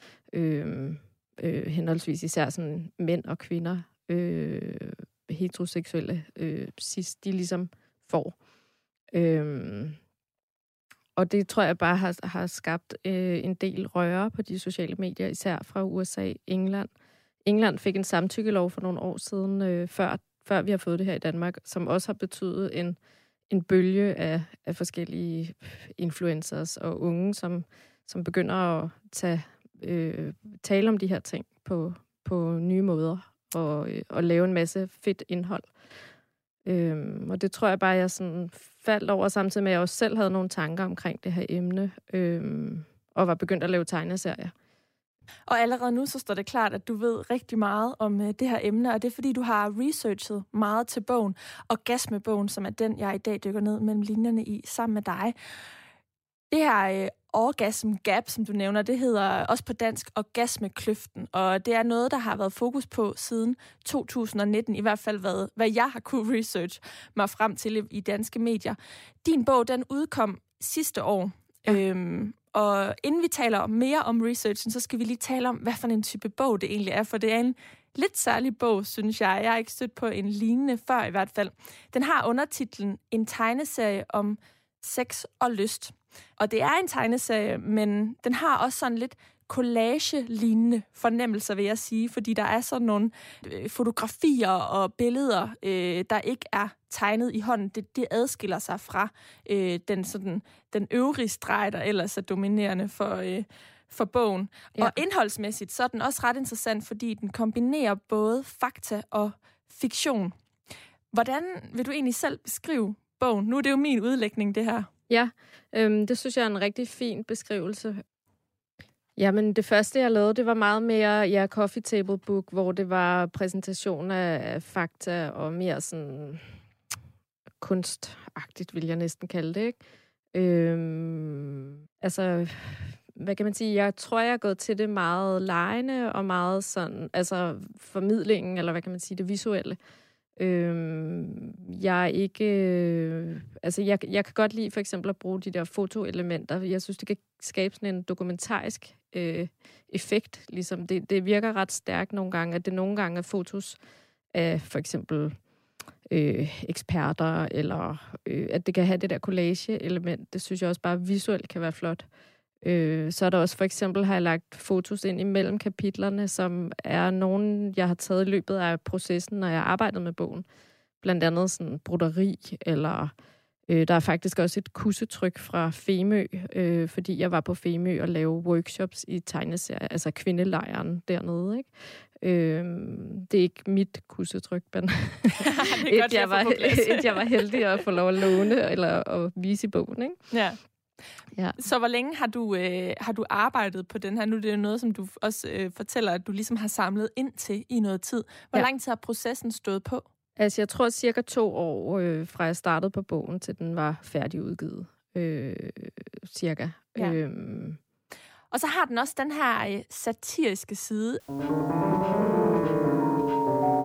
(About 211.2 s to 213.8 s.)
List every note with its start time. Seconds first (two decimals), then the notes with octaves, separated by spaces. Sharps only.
211.28 C#3 C#5
211.39 D3
211.44 A5
211.49 D#3
211.60 D#3 F5
211.70 E3
211.75 A5
211.81 G3
211.91 F#3 A5
212.01 G3
212.07 G#3 C#5
212.18 A#3
212.21 A3 A4
212.32 F3
212.38 A4
212.43 E3
212.53 E3 D5
212.63 D#3
212.69 A4
212.74 D3
212.84 C#3 A4
213.00 A#5
213.15 A4
213.31 A#5
213.46 C3 D5
213.62 C#3 F#5